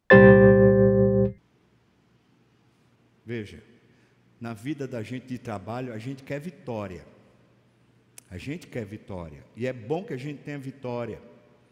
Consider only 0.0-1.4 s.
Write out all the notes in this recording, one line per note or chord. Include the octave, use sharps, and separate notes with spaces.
C2 A#2 G3 G4 C5 A6